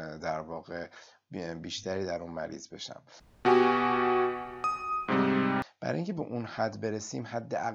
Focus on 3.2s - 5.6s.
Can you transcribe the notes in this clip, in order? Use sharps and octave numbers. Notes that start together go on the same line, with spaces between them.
B2 F#4 G4 G#5
D#6
G#2 C3 G3